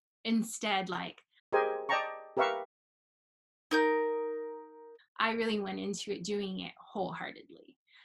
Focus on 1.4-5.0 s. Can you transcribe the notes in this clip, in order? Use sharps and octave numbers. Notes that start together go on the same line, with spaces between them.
G4 G#4 A#4 C5 D#5 G#5
D5 D#5 G5 A5 A#5 C#6
G4 A#4 B4 E5 F5 C#6
D#4 A#4 G6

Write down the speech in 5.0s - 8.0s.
I really went into it doing it wholeheartedly.